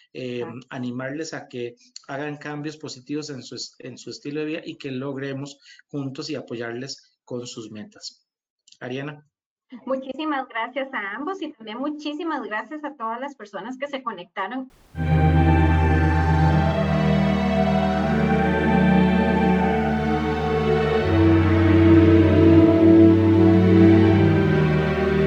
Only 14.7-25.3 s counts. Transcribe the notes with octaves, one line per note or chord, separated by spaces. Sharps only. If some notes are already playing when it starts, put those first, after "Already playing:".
E2 C3 D#3 G5
A5
G5
D#2 D#3 G3 E5
F#5
D#2 D#3 F#3 A3 G5
A5
G5
D#2 D#3 A3 F#5
A4
F#4
F#2 D#3 F#3 A3 E4
D#4
G2 F#3 A3 E4
F#4
G4
D#2 D#3 G3
F#4